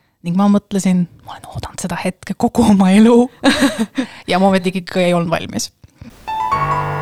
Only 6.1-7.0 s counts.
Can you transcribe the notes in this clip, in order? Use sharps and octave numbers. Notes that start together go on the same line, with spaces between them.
A5
B5
G1 C#6
B5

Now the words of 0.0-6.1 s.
Ning ma mõtlesin, ma olen oodanud seda hetke kogu oma elu ja ma ometigi ikka ei olnud valmis.